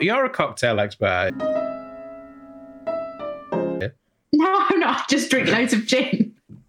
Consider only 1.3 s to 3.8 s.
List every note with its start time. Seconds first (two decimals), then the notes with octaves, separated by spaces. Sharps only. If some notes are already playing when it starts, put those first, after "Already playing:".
Already playing: C#3 G#3 C4
1.40 D#5
1.55 E5
2.87 E5
3.19 D5
3.52 C#3 F3 G#3 C5